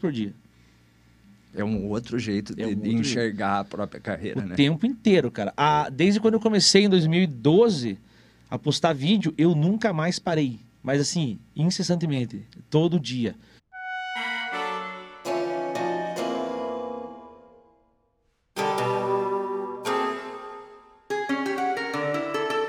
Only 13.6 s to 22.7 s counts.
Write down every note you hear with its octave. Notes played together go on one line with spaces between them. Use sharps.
F#5
A#3 B5
F#3 D4 A4
D3 E3 F3 C#4 D#4 C#5
F3 D#4 F#4 D5 D#5 G#5
E2 E3 A#3 C4 G#4 B4
D3 D#3 G3 G4
B2
A3 A#3 C4 G#4
G#4
C#4
G4
F#5
A#4
D3
E4
A4
A4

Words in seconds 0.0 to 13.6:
por dia. É um outro jeito de, é um outro de enxergar jeito. a própria carreira, o né? O tempo inteiro, cara. A, desde quando eu comecei em 2012 a postar vídeo, eu nunca mais parei. Mas assim, incessantemente, todo dia,